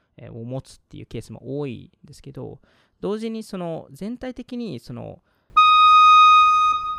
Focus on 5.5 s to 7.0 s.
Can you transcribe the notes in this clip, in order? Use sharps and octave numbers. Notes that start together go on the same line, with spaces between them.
D#6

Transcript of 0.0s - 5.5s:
えーを持つっていうケースも多いんですけど、同時にその全体的にその、